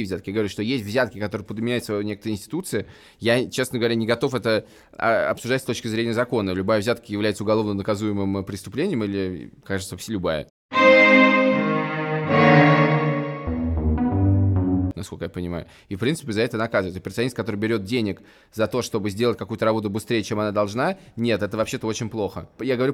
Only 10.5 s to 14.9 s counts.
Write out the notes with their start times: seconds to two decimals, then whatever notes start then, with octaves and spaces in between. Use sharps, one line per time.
10.73 G#3 C4 D#4 C5
11.52 D#3
12.26 D3 D#3 A#3 C#5
13.47 E2
13.77 D#2
13.98 B3
14.12 G2
14.56 F#2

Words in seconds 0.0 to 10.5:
взятки. Я говорю, что есть взятки, которые подменяют свою некоторые институции. Я, честно говоря, не готов это а, обсуждать с точки зрения закона. Любая взятка является уголовно наказуемым преступлением или, кажется, все любая,